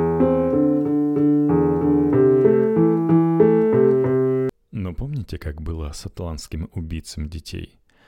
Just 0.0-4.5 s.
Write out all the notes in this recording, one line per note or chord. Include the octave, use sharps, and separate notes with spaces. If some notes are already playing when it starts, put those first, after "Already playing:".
Already playing: E2
C4
D3
D3
D3
E2
D3
C3
A3
E3
E3
A3
C3
C3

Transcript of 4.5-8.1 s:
но помните, как было с атлантским убийцем детей?